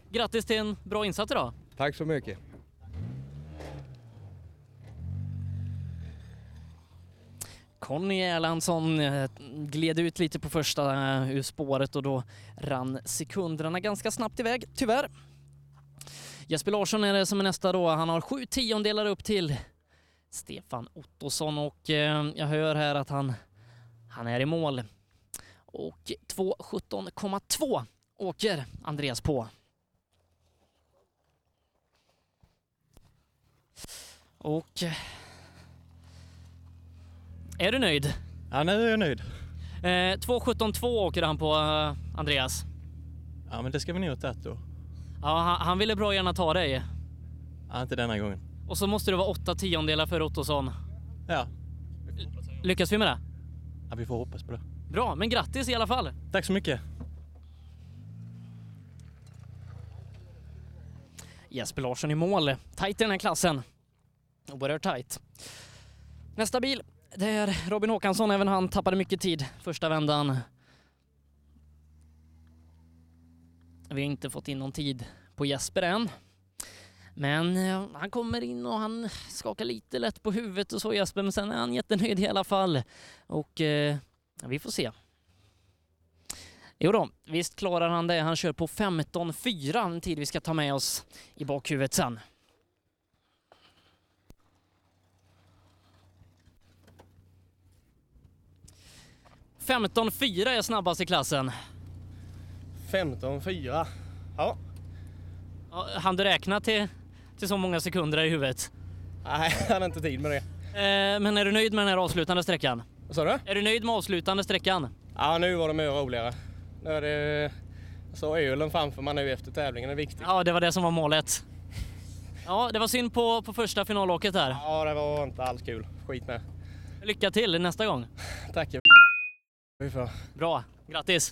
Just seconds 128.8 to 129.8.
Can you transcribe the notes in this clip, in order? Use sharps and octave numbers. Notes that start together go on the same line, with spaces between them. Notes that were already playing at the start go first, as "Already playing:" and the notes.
F7
F6
D#7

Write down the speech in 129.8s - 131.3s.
vi för. Bra, grattis.